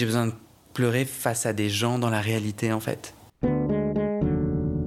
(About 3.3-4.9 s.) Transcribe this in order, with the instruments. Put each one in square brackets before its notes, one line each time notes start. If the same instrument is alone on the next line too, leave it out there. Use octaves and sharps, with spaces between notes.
[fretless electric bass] D2 D3 B3
G#3
G#3
F1 D#2 D3 F#3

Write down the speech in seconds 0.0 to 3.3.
besoin de pleurer face à des gens dans la réalité, en fait.